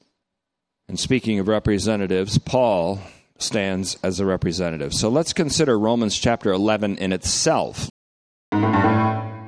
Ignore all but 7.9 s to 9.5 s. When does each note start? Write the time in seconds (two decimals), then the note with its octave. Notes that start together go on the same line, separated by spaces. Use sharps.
8.52 G#2
8.63 A2
8.73 G2
8.84 A2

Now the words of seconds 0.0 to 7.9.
And speaking of representatives, Paul stands as a representative. So let's consider Romans chapter 11 in itself.